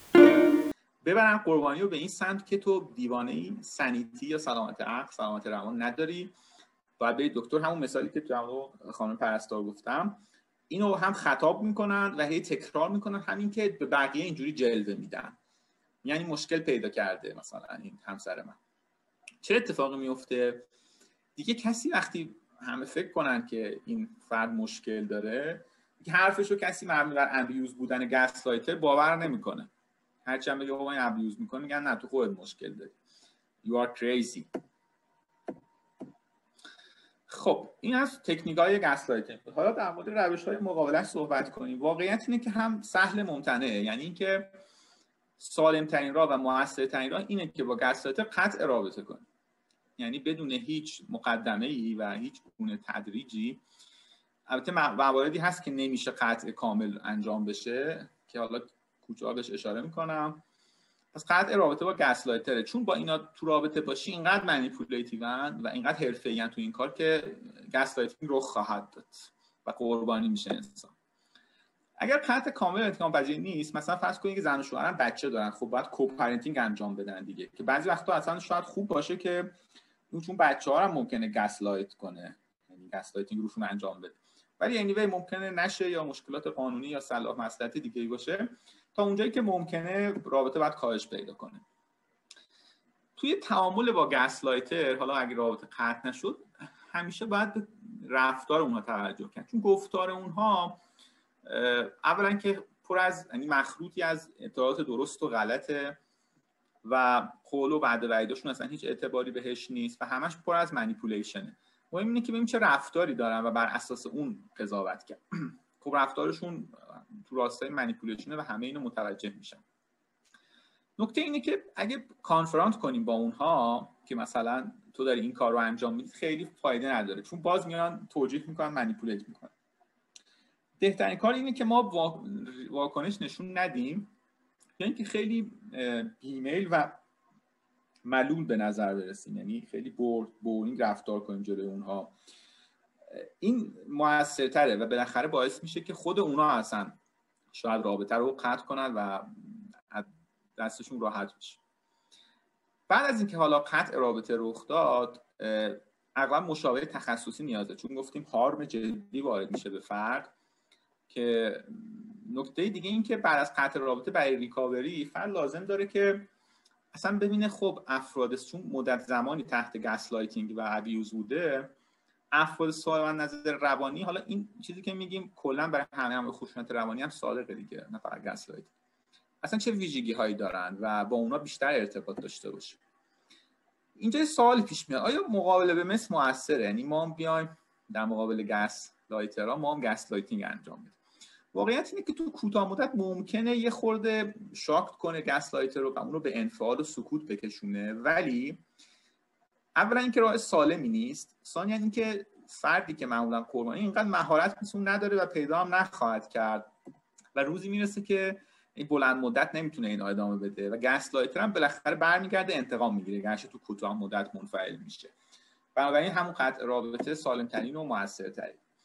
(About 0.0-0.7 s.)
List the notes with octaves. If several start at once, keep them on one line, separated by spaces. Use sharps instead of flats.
D4 D#4 F4 A#4 D5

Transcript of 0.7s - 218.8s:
ببرن قربانی رو به این سمت که تو دیوانه ای سنیتی یا سلامت عقل سلامت روان نداری. باید به دکتر همون مثالی که تو خانم پرستار گفتم. اینو هم خطاب می‌کنن و هی تکرار می‌کنن همین که به بقیه اینجوری جلوه میدن. یعنی مشکل پیدا کرده مثلا این همسر من. چه اتفاقی میفته دیگه کسی وقتی همه فکر کنن که این فرد مشکل داره که حرفش رو کسی مبنی بر abusive بودن gaslighter باور نمی‌کنه. هرچی هم بگه این abuse می‌کنه میگن نه تو خودت مشکل داری. You are crazy. خب این از تکنیک های gaslighting حالا در مورد روش های مقابلش صحبت کنیم. واقعیت اینه که هم سهل ممتنعه. یعنی اینکه سالم ترین راه و موثر ترین راه اینه که با gaslighter قطع رابطه کنیم. یعنی بدون هیچ مقدمه ای و هیچ گونه تدریجی. البته مواردی هست که نمیشه قطع کامل انجام بشه که حالا کوچه بهش اشاره می‌کنم. پس قطع رابطه با gaslighter ه چون با اینا تو رابطه باشی اینقدر manipulative ن و اینقدر حرفه‌ای تو این کار که gaslighting رو خواهد داد و قربانی میشه انسان. اگر قطع کامل امکان پذیر نیست مثلا فرض کنید که زن و شوهرن بچه دارن خب باید co-parenting انجام بدن دیگه. که بعضی وقتا اصلا شاید خوب باشه که چون بچه ها هم ممکنه gaslight کنه. یعنی gaslighting روشون انجام بده. ولی anyway ممکنه نشه یا مشکلات قانونی یا صلاح مصلحتی دیگه ای باشه. تا اونجایی که ممکنه رابطه باید کاهش پیدا کنه. توی تعامل با gaslighter حالا اگه رابطه قطع نشد همیشه باید رفتار اونها توجه کرد. چون گفتار اونها اولا که پر از یعنی مخلوطی از اطلاعات درست و غلطه و قول و بعد وعیداشون اصلا هیچ اعتباری بهش نیست و همش پر از منیپولیشنه مهم اینه که ببینیم چه رفتاری دارن و بر اساس اون قضاوت کرد. خب رفتارشون تو راستای منیپولیشنه و همه اینو متوجه میشن. نکته اینه که اگه کانفرانت کنیم با اونها که مثلا تو داری این کار رو انجام میدی خیلی فایده نداره. چون باز میان توجیه می‌کنن منیپولیت می‌کنن. بهترین کار اینه که ما واکنش نشون ندیم. یعنی که خیلی ایمیل و ملول به نظر برسیم. یعنی خیلی بورد بورینگ رفتار کنیم جلوی اونها. این موثرتره و بالاخره باعث میشه که خود اونا اصلا شاید رابطه رو قطع کنن و دستشون راحت بشه. بعد از اینکه حالا قطع رابطه رخ داد اغلب مشاوره تخصصی نیازه چون گفتیم هارم جدی وارد میشه به فرد که نکته دیگه این که بعد از قطع رابطه برای recovery فرد لازم داره که اصلا ببینه خب افراد چون مدت زمانی تحت gaslighting و abuse بوده افراد سالم از نظر روانی حالا این چیزی که میگیم کلا برای همه هم خشونت روانی هم صادقه دیگه نه فقط gaslight. اصلا چه ویژگی هایی دارن و با اونا بیشتر ارتباط داشته باشه اینجا سوال پیش میاد. آیا مقابله به مثل موثره؟ یعنی ما هم بیایم در مقابل gaslighter ها ما هم gaslighting انجام بدیم واقعیت اینه که تو کوتاه مدت ممکنه یه خورده ساکت کنه gaslighter رو و اون رو به انفعال و سکوت بکشونه ولی اولا اینکه راه سالمی نیست ثانیا اینکه فردی که معمولا قربانی اینقدر مهارت میسون نداره و پیدا هم نخواهد کرد. و روزی می‌رسه که این بلند مدت نمی‌تونه این ادامه بده و gaslighter هم بالاخره برمیگرده انتقام می‌گیره گرچه تو کوتاه مدت منفعل میشه. بنابراین همون قطع رابطه سالم ترین و موثرترین.